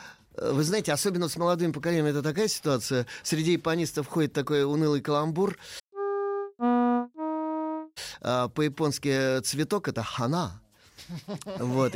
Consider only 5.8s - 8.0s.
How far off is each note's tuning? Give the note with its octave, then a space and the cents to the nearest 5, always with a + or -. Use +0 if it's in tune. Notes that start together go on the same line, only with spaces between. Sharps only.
G4 +40
B3 -30
D#4 +20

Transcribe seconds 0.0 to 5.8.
Вы знаете, особенно с молодым поколением это такая ситуация. Среди японистов ходит такой унылый каламбур.